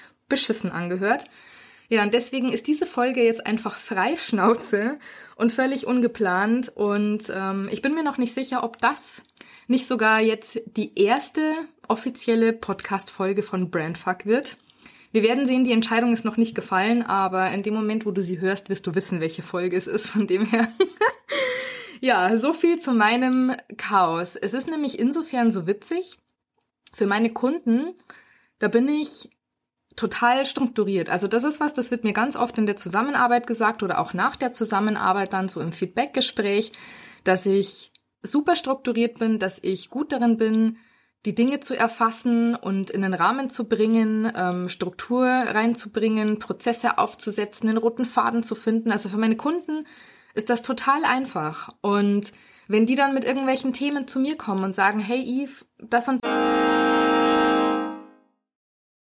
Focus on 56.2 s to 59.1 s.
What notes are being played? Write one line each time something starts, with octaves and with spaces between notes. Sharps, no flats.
G#3 A#3 C4 D#4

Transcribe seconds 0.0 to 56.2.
beschissen angehört. Ja, und deswegen ist diese Folge jetzt einfach Freischnauze und völlig ungeplant. Und ähm, ich bin mir noch nicht sicher, ob das nicht sogar jetzt die erste offizielle Podcast-Folge von Brandfuck wird. Wir werden sehen, die Entscheidung ist noch nicht gefallen, aber in dem Moment, wo du sie hörst, wirst du wissen, welche Folge es ist, von dem her. ja, so viel zu meinem Chaos. Es ist nämlich insofern so witzig. Für meine Kunden, da bin ich total strukturiert. Also das ist was, das wird mir ganz oft in der Zusammenarbeit gesagt oder auch nach der Zusammenarbeit dann so im Feedbackgespräch, dass ich super strukturiert bin, dass ich gut darin bin, die Dinge zu erfassen und in den Rahmen zu bringen, ähm, Struktur reinzubringen, Prozesse aufzusetzen, den roten Faden zu finden. Also für meine Kunden ist das total einfach. Und wenn die dann mit irgendwelchen Themen zu mir kommen und sagen, hey Yves, das und